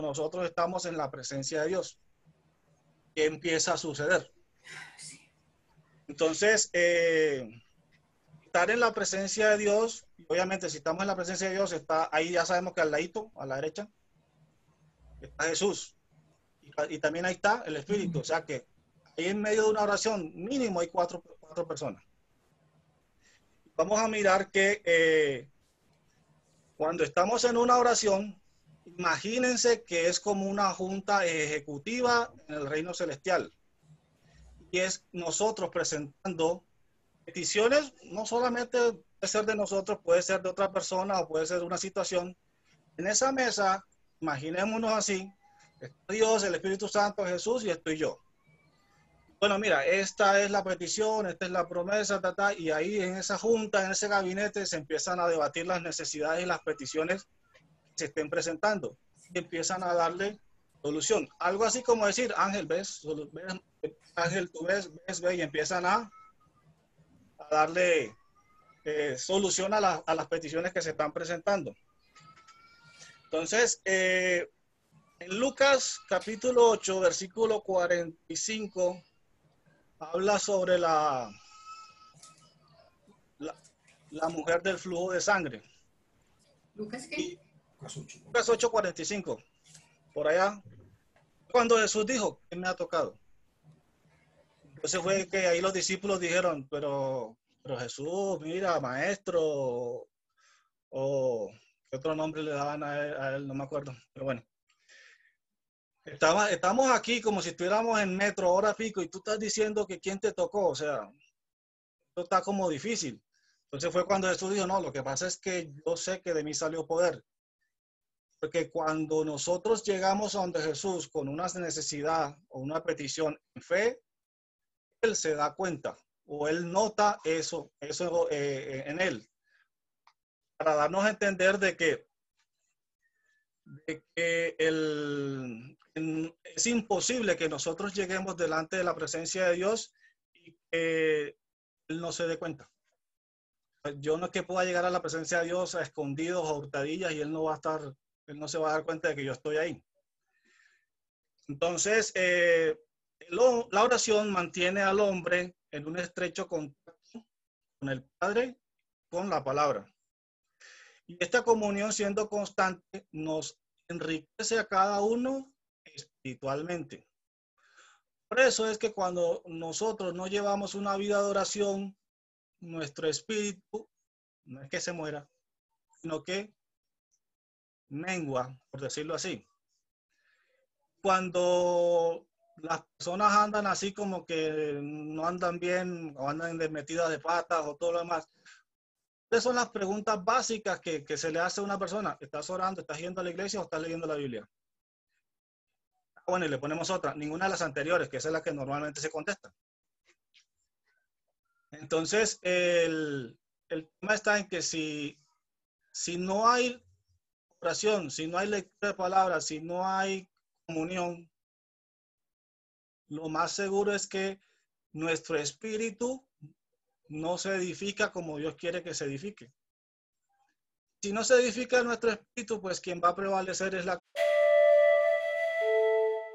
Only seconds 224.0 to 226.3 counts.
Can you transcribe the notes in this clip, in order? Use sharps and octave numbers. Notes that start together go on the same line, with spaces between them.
D5 E5
A4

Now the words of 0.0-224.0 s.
nosotros estamos en la presencia de Dios, que empieza a suceder. Entonces, eh, estar en la presencia de Dios, obviamente si estamos en la presencia de Dios, está ahí ya sabemos que al ladito, a la derecha, está Jesús. Y, y también ahí está el Espíritu. O sea que ahí en medio de una oración mínimo hay cuatro, cuatro personas. Vamos a mirar que eh, cuando estamos en una oración, imagínense que es como una junta ejecutiva en el reino celestial. Y es nosotros presentando peticiones, no solamente puede ser de nosotros, puede ser de otra persona o puede ser una situación. En esa mesa, imaginémonos así, Dios, el Espíritu Santo, Jesús y estoy yo. Bueno, mira, esta es la petición, esta es la promesa, ta, ta, y ahí en esa junta, en ese gabinete, se empiezan a debatir las necesidades y las peticiones se estén presentando. Y empiezan a darle solución. Algo así como decir, Ángel, ves, Ángel, tú ves, ves, ves, y empiezan a, a darle eh, solución a, la- a las peticiones que se están presentando. Entonces, eh, en Lucas capítulo 8, versículo 45, habla sobre la, la, la mujer del flujo de sangre. Lucas, ¿qué? Lucas 8. Lucas 8, 45, por allá, cuando Jesús dijo, ¿qué me ha tocado? Entonces fue que ahí los discípulos dijeron, pero, pero Jesús, mira, maestro, o qué otro nombre le daban a él, a él, no me acuerdo, pero bueno. Estamos aquí como si estuviéramos en metro, hora pico, y tú estás diciendo que quién te tocó, o sea, esto está como difícil. Entonces fue cuando Jesús dijo, no, lo que pasa es que yo sé que de mí salió poder. Porque cuando nosotros llegamos a donde Jesús con una necesidad o una petición en fe, Él se da cuenta o Él nota eso, eso eh, en Él. Para darnos a entender de que, de que el- en- es imposible que nosotros lleguemos delante de la presencia de Dios y Él no se dé cuenta. Yo no es que pueda llegar a la presencia de Dios a escondidos o hurtadillas y Él no va a estar él no se va a dar cuenta de que yo estoy ahí. Entonces, eh, la oración mantiene al hombre en un estrecho contacto con el Padre, con la palabra. Y esta comunión siendo constante nos enriquece a cada uno espiritualmente. Por eso es que cuando nosotros no llevamos una vida de oración, nuestro espíritu no es que se muera, sino que mengua, por decirlo así. Cuando las personas andan así como que no andan bien o andan de metidas de patas o todo lo demás, esas son las preguntas básicas que, se le hace a una persona. ¿Estás orando, estás yendo a la iglesia o estás leyendo la Biblia? Ah, Bueno, y le ponemos otra, ninguna de las anteriores, que es la que normalmente se contesta. Entonces, el, el tema está en que si, si no hay si no hay lectura de palabras, si no hay comunión, lo más seguro es que nuestro espíritu no se edifica como Dios quiere que se edifique. Si no se edifica nuestro espíritu, pues quien va a prevalecer es la